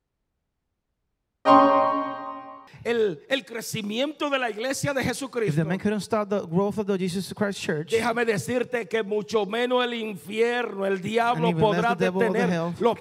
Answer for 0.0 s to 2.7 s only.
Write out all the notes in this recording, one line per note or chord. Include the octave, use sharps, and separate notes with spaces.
D#5 G5 A#5 C6 C#6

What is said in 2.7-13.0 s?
el, el crecimiento de la iglesia de Jesucristo, Jesus Christ church, déjame decirte que mucho menos el infierno, el diablo podrá detener los